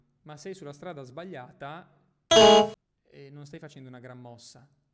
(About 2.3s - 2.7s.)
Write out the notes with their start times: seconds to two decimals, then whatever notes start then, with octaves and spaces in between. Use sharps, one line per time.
2.31 E4
2.36 A3
2.41 G#3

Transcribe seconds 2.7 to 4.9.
e non stai facendo una gran mossa,